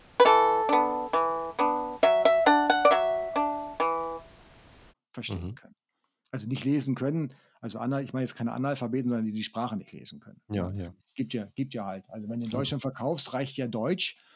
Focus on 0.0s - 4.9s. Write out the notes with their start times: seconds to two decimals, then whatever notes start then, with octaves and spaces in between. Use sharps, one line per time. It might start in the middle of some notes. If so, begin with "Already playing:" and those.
0.20 B4
0.25 E3 A4
0.69 B3 D4
1.13 E3
1.59 B3 D4
2.03 F#3 E5
2.25 E5
2.46 D4 F#5
2.70 F#5
2.85 D5
2.91 F#3 E5
3.36 D4
3.80 E3